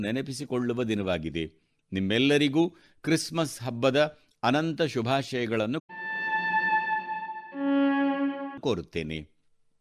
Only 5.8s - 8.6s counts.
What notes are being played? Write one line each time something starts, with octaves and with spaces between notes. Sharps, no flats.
A5
C#4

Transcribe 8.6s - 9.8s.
ಕೋರುತ್ತೇನೆ.